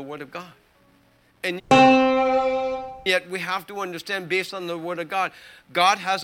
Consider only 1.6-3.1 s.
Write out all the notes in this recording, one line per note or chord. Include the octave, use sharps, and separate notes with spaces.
C4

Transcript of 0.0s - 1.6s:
Word of God? And